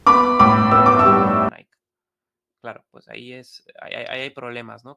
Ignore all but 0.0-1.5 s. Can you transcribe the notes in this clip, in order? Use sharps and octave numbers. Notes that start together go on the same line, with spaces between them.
B3 B5 D6
A2 B5 D6
B3 E6
D6
C#6 E6
G3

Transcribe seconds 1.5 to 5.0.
Nike. Claro, pues ahí, es, ahí, hay problemas, ¿no?